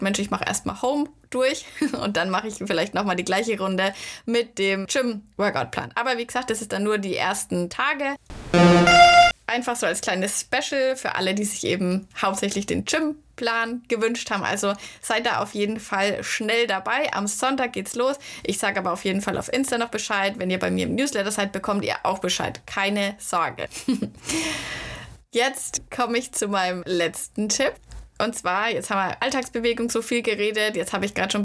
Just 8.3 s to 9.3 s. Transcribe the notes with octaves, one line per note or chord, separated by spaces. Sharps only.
F3
F5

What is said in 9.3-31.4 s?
Einfach so als kleines Special für alle, die sich eben hauptsächlich den Gym-Plan gewünscht haben. Also seid da auf jeden Fall schnell dabei. Am Sonntag geht's los. Ich sage aber auf jeden Fall auf Insta noch Bescheid. Wenn ihr bei mir im Newsletter seid, bekommt ihr auch Bescheid. Keine Sorge. Jetzt komme ich zu meinem letzten Tipp. Und zwar, jetzt haben wir Alltagsbewegung so viel geredet, jetzt habe ich gerade schon ein